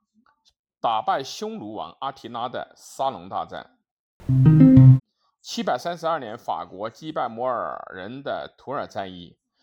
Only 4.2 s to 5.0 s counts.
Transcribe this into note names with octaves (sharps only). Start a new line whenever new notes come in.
C3
D#3
C4
C3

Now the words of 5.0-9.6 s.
七百三十二年法国击败摩尔人的图尔战役，